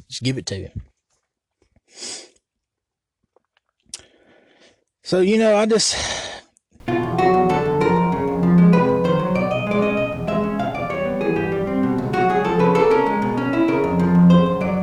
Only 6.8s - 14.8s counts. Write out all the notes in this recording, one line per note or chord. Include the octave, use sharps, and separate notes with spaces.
B2 F4
E2
F#3 F#4
E2
D3 A4
F#2
F3 A#4
F#2
C#3
F2
F3
G#3
C3 B4
F2
D#3 C5
F#3
B2 D5
B1 D#5
G#3 D5
C#4 D#5
B2 D#5
E2
G#3 E5
C#4
B2 F5
E2 D5
G3 C#5
B3
E3 G#4
G2 G4
G3
C4
B2
C#2
F#3 F#4
C#2 G#4
F3 A4
C#3 B4
A#3 A4
C#4 A#4
G#3
B2
C#4
E4
C#3 A#4
F2
F3
F2
C#3 C5
F#2
F#3 D5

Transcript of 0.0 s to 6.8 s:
just give it to him. So, you know, I just,